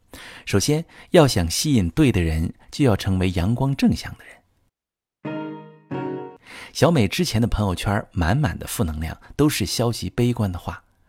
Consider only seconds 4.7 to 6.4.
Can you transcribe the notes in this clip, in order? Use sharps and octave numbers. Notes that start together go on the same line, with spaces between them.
D#3 G#3 D#4 A#4
C#3 F#3 D#4 F#4 A#4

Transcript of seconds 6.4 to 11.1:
小美之前的朋友圈满满的负能量，都是消极悲观的话。